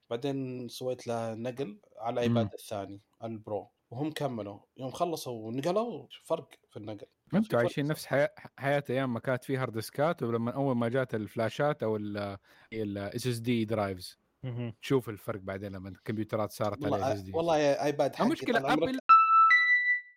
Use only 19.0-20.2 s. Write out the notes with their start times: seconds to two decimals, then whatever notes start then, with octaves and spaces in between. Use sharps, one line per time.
19.09 E6
19.51 B6